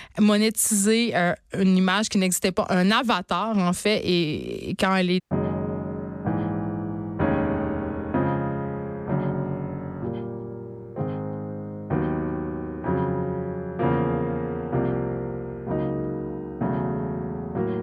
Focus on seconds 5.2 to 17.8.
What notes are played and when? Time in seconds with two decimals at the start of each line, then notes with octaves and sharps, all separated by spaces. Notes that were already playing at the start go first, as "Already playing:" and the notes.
5.31 F#1 F#2 D#3 G#3
6.25 A#1 G#2 E3
7.19 F1 D#2 D#3 G#3 C#4
8.14 F2 C#3 F3 G#3
9.07 F#1 F#2 D3
10.02 A#2 G3 A#3
10.96 G#2 D#3 G#3 C4
11.90 D#2 D#3 F#3 B3
12.84 F2 C#3 F#3
13.79 E2 C#3 F3 A#3
14.72 C2 C3 F3 A#3
15.67 C#2 C#3 F#3 A#3 D#4
16.61 E1 E2 C#3 F#3 A3
17.55 A2 F#3 A#3